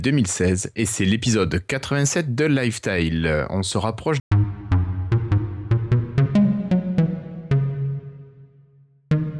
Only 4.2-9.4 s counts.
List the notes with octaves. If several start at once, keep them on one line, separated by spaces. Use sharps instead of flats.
G#2
F#2
A#2
G#2
A#2
B2
C#3
G#3
F#3
F#3
E3
C#3
D#3